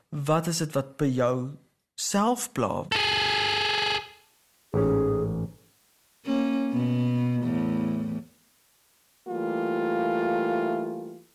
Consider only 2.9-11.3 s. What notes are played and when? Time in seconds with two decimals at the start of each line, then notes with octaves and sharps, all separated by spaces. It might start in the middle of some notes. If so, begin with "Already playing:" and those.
2.92 G#4 A4
4.74 A1 G#2 C#4 G#4
6.25 A#3 C#4
6.70 B2 B3
7.43 E2 A2
9.28 E3 G3 A3 A#3 F4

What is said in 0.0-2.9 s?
wat is dit wat by jou self pla?